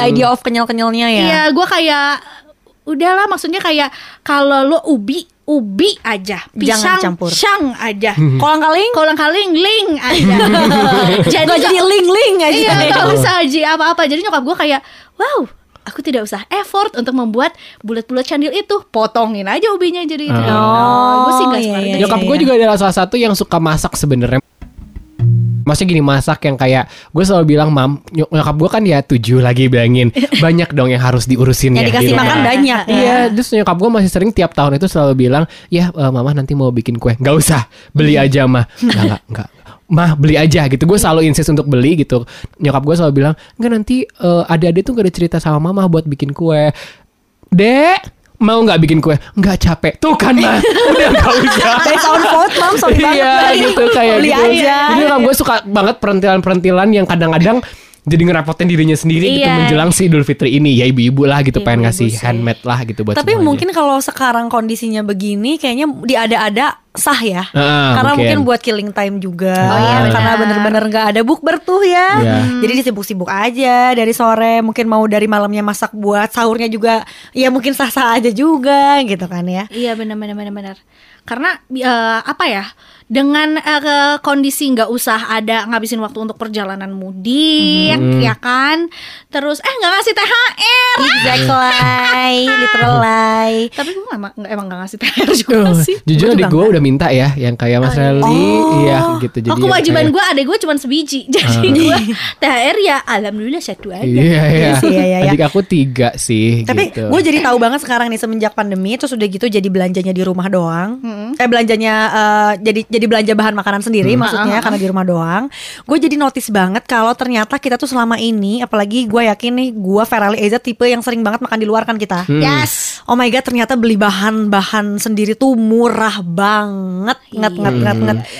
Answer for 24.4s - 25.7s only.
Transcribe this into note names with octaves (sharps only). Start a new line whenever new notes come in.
B3
G#3 D4
D#4
A#2 F#3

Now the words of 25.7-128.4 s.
Maksudnya gini masak yang kayak gue selalu bilang mam nyok- nyokap gue kan ya tujuh lagi bilangin banyak dong yang harus diurusin ya dikasih di rumah. makan banyak. Iya, terus nyokap gue masih sering tiap tahun itu selalu bilang, ya eh, mama nanti mau bikin kue, nggak usah beli aja mah, nggak nggak nggak, mah beli aja gitu. Gue selalu insist untuk beli gitu. Nyokap gue selalu bilang, nggak nanti eh, adik-adik tuh gak ada cerita sama mama buat bikin kue. Dek, mau nggak bikin kue? Nggak capek, tuh kan mah, udah nggak usah. Based on vote, mam, sorry banget. Iya gitu kayak Beli gitu. aja. Jadi nyokap gue suka banget perintilan-perintilan yang kadang-kadang jadi ngerepotin dirinya sendiri gitu Iya. menjelang si Idul Fitri ini ya ibu-ibu lah gitu pengen Ibu-ibu ngasih sih. handmade lah gitu buat Tapi semuanya. mungkin kalau sekarang kondisinya begini, kayaknya diada-ada sah ya. Ah, karena mungkin. mungkin. buat killing time juga. Oh, iya, karena benar. bener-bener nggak ada bukber tuh ya. Iya. Jadi disibuk-sibuk aja dari sore. Mungkin mau dari malamnya masak buat sahurnya juga. Ya mungkin sah-sah aja juga gitu kan ya. Iya benar benar benar benar. Karena eh, apa ya? Dengan ke- kondisi nggak usah ada ngabisin waktu untuk perjalanan mudik, ya kan? Terus eh nggak ngasih THR. Exactly, literally. Tapi gue emang emang nggak ngasih THR juga Tuh, sih. jujur Gua adik juga gue udah minta ya yang kayak Mas Rally iya gitu jadi oh kewajiban kayak- gue adek gue cuma sebiji Jadi gue THR ya alhamdulillah satu aja Iya iya. iya, iya, iya. Adik aku tiga sih Tapi gitu. gue jadi tahu banget sekarang nih semenjak pandemi terus udah gitu jadi belanjanya di rumah doang. Eh belanjanya eh, jadi jadi belanja bahan makanan sendiri maksudnya karena di rumah doang. Gue jadi notice banget kalau ternyata kita tuh selama ini apalagi gue yakin nih gue Ferali Eza tipe yang sering banget makan di luar kan kita. Yes Oh my god ternyata beli bahan-bahan sendiri tuh murah banget nget nget nget nget.